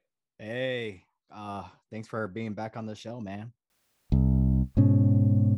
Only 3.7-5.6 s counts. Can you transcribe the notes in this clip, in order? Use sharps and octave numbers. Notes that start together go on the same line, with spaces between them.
C2
G#2 B2 C#4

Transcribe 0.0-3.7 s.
Hey, uh, thanks for being back on the show, man.